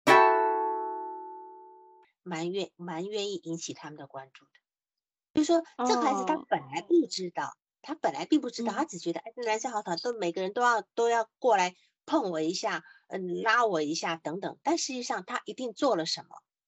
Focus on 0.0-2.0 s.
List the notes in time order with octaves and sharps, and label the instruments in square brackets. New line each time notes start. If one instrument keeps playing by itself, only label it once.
[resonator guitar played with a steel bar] D4 E4 F#4 A4 G5 A5